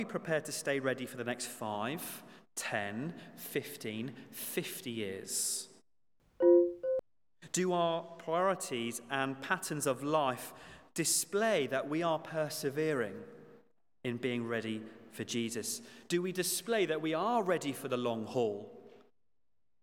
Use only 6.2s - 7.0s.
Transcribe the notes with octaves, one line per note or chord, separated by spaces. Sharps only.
F4 C5
C5